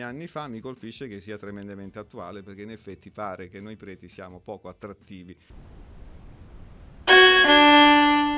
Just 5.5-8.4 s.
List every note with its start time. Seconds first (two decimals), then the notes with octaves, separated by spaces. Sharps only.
7.07 F#4 G#6
7.46 D4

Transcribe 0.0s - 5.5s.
anni fa, mi colpisce che sia tremendamente attuale perché in effetti pare che noi preti siamo poco attrattivi,